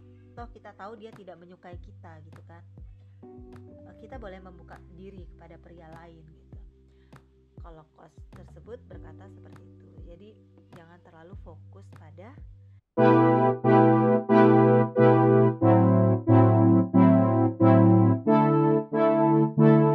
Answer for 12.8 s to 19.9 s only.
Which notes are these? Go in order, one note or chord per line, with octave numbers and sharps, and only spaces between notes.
B2 A3 E4 G4 B4
B2 A3 E4 G4 B4
B2 A3 E4 G4 B4
B2 A3 E4 G4 B4
A2 F#3 C4 E4
A2 F#3 C4 E4
A2 F#3 C4 E4
A2 F#3 C4 E4
D3 A3 E4 A4
D3 A3 E4 A4
D3 A3 E4 A4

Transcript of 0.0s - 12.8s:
toh kita tahu dia tidak menyukai kita gitu kan. Uh, kita boleh membuka diri kepada pria lain gitu. Kalau kos tersebut berkata seperti itu. Jadi jangan terlalu fokus pada